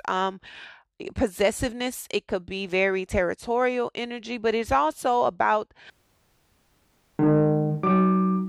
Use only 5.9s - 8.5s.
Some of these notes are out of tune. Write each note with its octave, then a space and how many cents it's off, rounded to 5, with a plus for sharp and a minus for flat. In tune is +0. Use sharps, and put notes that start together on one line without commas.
D#3 -40 G#3 +0
F#3 +25 D#4 +0 D6 +15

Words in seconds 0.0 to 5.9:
Um, possessiveness. It could be very territorial energy, but it's also about